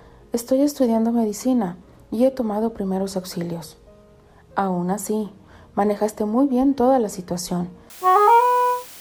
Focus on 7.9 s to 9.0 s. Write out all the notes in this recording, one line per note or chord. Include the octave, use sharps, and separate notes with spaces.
F#4
G#4
A#4
B4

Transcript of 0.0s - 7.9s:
Estoy estudiando medicina y he tomado primeros auxilios. Aún así, manejaste muy bien toda la situación